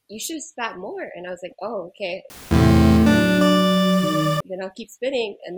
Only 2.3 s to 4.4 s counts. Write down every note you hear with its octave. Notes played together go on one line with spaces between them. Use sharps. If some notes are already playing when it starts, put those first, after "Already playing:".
E2 A2 C3
F#3 D4
D5
D#3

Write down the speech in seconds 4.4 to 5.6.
Then I'll keep spitting. And